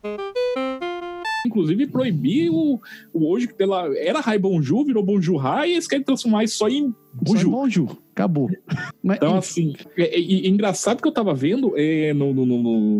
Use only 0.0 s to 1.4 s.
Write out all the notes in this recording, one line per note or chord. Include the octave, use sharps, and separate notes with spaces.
G#3
G4
B4
C4
F4
F4
A5